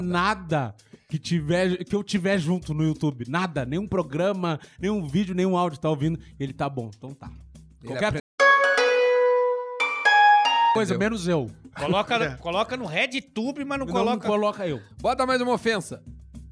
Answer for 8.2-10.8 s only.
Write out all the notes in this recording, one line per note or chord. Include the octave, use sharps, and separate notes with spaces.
C#5
F#6
B4
D6
G#5
A#5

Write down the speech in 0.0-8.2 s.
nada que, tiver, que eu tiver junto no YouTube. Nada. Nenhum programa, nenhum vídeo, nenhum áudio tá ouvindo. Ele tá bom, então tá. Ele Qualquer aprendeu.